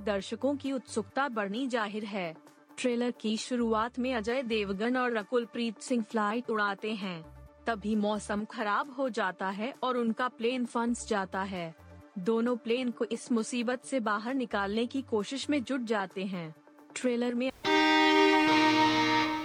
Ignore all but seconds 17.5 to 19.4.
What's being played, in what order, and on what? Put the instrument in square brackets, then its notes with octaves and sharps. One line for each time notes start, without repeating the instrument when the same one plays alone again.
[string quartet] D#4 [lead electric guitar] G4
[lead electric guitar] A#4 D5